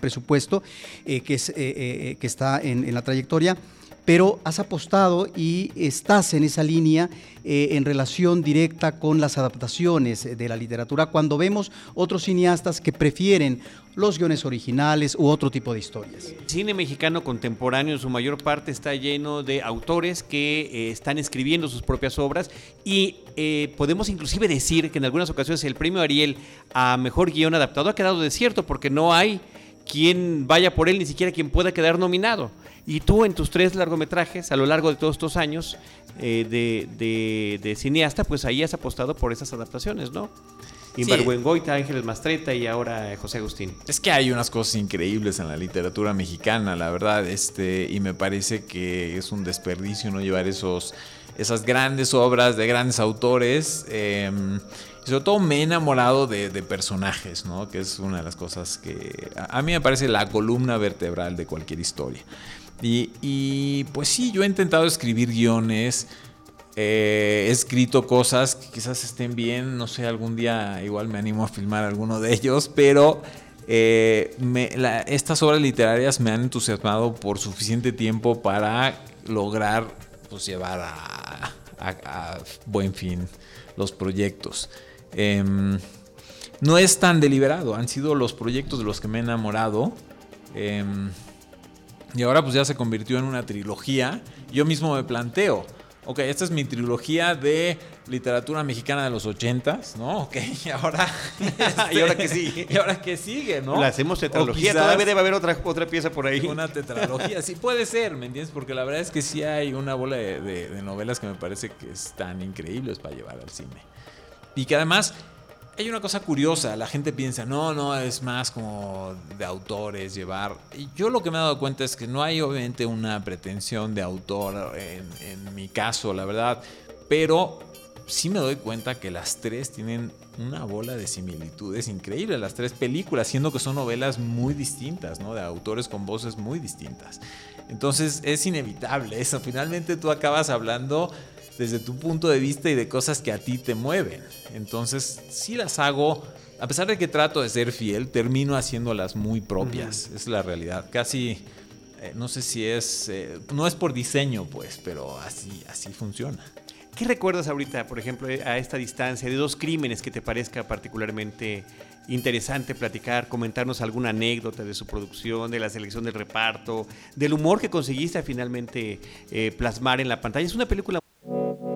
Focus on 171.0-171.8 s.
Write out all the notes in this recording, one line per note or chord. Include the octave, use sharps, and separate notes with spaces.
D3 F#3 B3
D3 F#3 B3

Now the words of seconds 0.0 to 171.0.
presupuesto eh, que, es, que está en la trayectoria pero has apostado y estás en esa línea eh, en relación directa con las adaptaciones de la literatura, cuando vemos otros cineastas que prefieren los guiones originales u otro tipo de historias. El cine mexicano contemporáneo en su mayor parte está lleno de autores que eh, están escribiendo sus propias obras y eh, podemos inclusive decir que en algunas ocasiones el premio Ariel a mejor guion adaptado ha quedado desierto porque no hay quien vaya por él, ni siquiera quien pueda quedar nominado. Y tú en tus tres largometrajes, a lo largo de todos estos años eh, de, de, cineasta, pues ahí has apostado por esas adaptaciones, ¿no? Invergüengoita, Ángeles Mastreta y ahora José Agustín. Es que hay unas cosas increíbles en la literatura mexicana, la verdad, este, y me parece que es un desperdicio no llevar esos, esas grandes obras de grandes autores. Em, y sobre todo me he enamorado de, personajes, ¿no? Que es una de las cosas que a, mí me parece la columna vertebral de cualquier historia. Y, pues sí, yo he intentado escribir guiones eh, he escrito cosas que quizás estén bien, no sé, algún día igual me animo a filmar alguno de ellos, pero eh, estas obras literarias me han entusiasmado por suficiente tiempo para lograr pues, llevar a, buen fin los proyectos. Em, no es tan deliberado, han sido los proyectos de los que me he enamorado. Em, y ahora pues ya se convirtió en una trilogía. Yo mismo me planteo, Ok, esta es mi trilogía de literatura mexicana de los ochentas, ¿no? Ok, y ahora... ¿Y ahora qué sigue? ¿Y ahora qué sigue, no? La hacemos tetralogía, todavía debe haber otra, otra pieza por ahí. Una tetralogía, sí puede ser, ¿me entiendes? Porque la verdad es que sí hay una bola de novelas que me parece que están increíbles para llevar al cine. Y que además hay una cosa curiosa, la gente piensa, no, no, es más como de autores llevar. Y yo lo que me he dado cuenta es que no hay obviamente una pretensión de autor en, mi caso, la verdad, pero sí me doy cuenta que las tres tienen una bola de similitudes increíbles, las tres películas, siendo que son novelas muy distintas, ¿no? De autores con voces muy distintas. Entonces es inevitable eso, finalmente tú acabas hablando desde tu punto de vista y de cosas que a ti te mueven. Entonces, si las hago, a pesar de que trato de ser fiel, termino haciéndolas muy propias. Es la realidad. Casi, eh, no sé si es, eh, no es por diseño, pues, pero así, así funciona. ¿Qué recuerdas ahorita, por ejemplo, a esta distancia de dos crímenes que te parezca particularmente interesante platicar, comentarnos alguna anécdota de su producción, de la selección del reparto, del humor que conseguiste finalmente eh, plasmar en la pantalla? Es una película